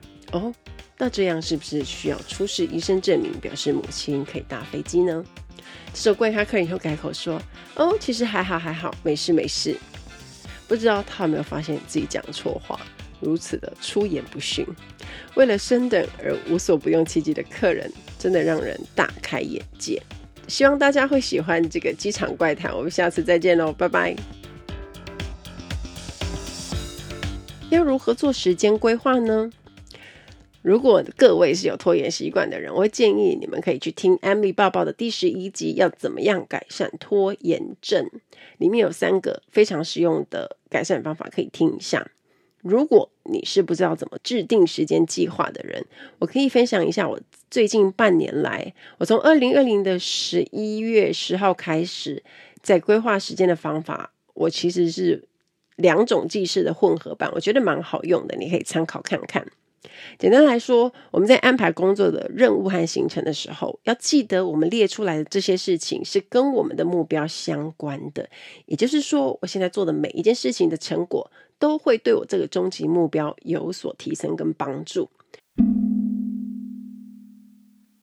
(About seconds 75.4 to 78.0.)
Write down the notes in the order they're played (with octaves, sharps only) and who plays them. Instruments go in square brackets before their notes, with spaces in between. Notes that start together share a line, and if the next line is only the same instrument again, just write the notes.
[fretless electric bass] G#3 A#3 B3 C#4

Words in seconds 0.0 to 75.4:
：“哦，那这样是不是需要出示医生证明，表示母亲可以搭飞机呢？”这时候怪咖客人以后改口说：“哦，其实还好还好，没事没事。”不知道他有没有发现自己讲错话，如此的出言不逊，为了升等而无所不用其极的客人，真的让人大开眼界。希望大家会喜欢这个机场怪谈，我们下次再见喽，拜拜。要如何做时间规划呢？如果各位是有拖延习惯的人，我会建议你们可以去听 Emily 报报的第十一集，要怎么样改善拖延症？里面有三个非常实用的改善方法，可以听一下。如果你是不知道怎么制定时间计划的人，我可以分享一下我最近半年来，我从二零二零的十一月十号开始，在规划时间的方法，我其实是两种记事的混合版，我觉得蛮好用的，你可以参考看看。简单来说，我们在安排工作的任务和行程的时候，要记得我们列出来的这些事情是跟我们的目标相关的。也就是说，我现在做的每一件事情的成果，都会对我这个终极目标有所提升跟帮助。